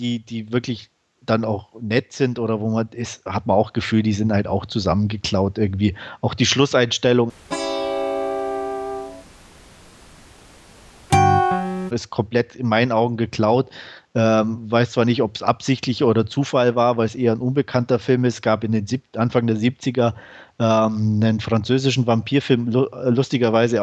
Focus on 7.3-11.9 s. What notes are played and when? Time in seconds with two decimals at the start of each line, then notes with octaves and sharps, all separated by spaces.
7.51 C#4 E4 G4
11.12 G2 D3 F#4 G5
11.51 F#3